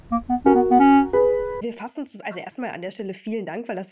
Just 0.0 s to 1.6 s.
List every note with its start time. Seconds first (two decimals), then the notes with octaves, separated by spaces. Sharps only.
0.12 A#3
0.30 B3
0.46 C#4 F#4 A#4
0.55 B3
0.71 B3
0.80 C#4
1.13 G#4 B4